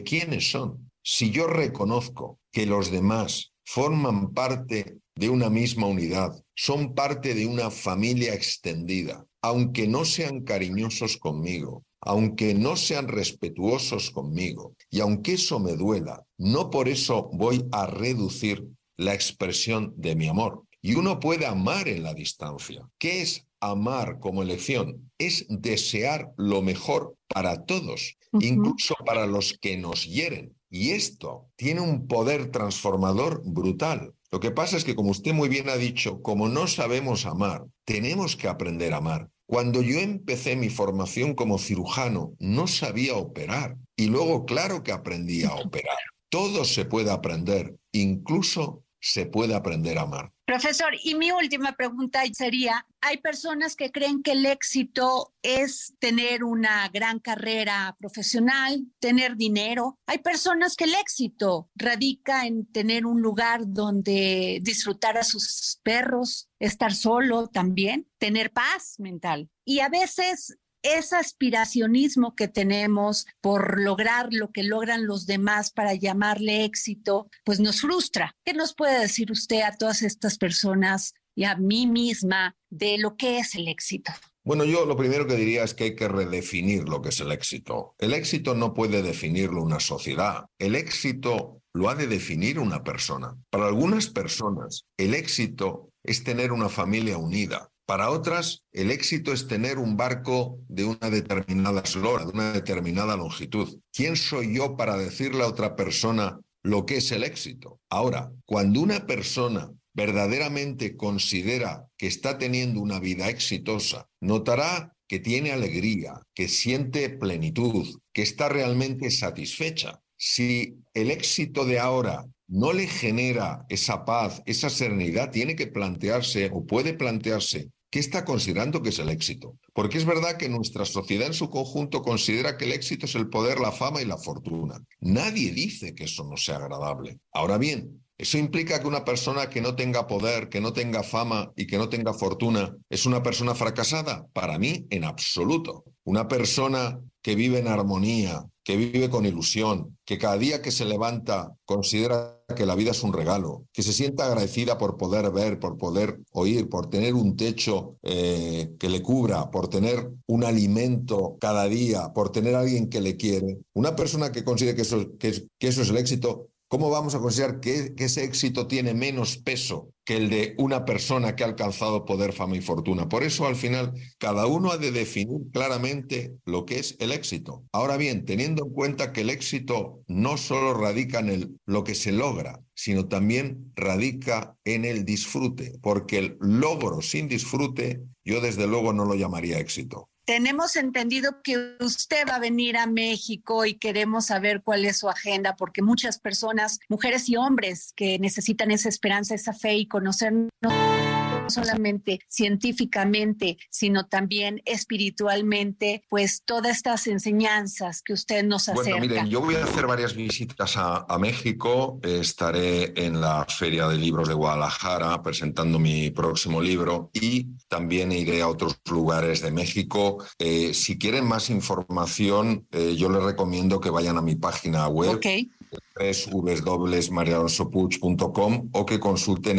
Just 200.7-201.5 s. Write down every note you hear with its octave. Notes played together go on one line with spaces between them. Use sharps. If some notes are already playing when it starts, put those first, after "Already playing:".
Already playing: A2 D3 A4
D3
B3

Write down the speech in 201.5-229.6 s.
solamente científicamente, sino también espiritualmente, pues todas estas enseñanzas que usted nos acerca. Bueno, miren, yo voy a hacer varias visitas a, a México. Estaré en la Feria de Libros de Guadalajara presentando mi próximo libro y también iré a otros lugares de México. Eh, si quieren más información, eh, yo les recomiendo que vayan a mi página web. Okay o que consulten